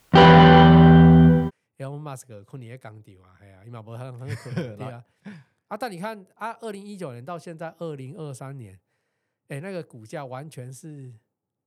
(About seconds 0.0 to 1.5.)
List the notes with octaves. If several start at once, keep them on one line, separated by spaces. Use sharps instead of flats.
E2 G4 B4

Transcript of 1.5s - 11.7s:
也马斯克可能也刚掉啊，哎呀，伊嘛无很很可能对啊。啊，但你看啊，二零一九年到现在二零二三年，哎，那个股价完全是